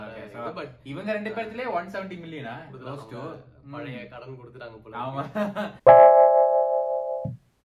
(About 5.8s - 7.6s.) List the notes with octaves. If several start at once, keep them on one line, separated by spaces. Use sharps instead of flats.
C5 D5 E5 G#5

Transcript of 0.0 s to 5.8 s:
இவங்க ரெண்டு பேர்த்துலயே ஒன் செவன்டி மில்லியனா பழைய கடன் கொடுத்துட்டாங்க போல ஆமா.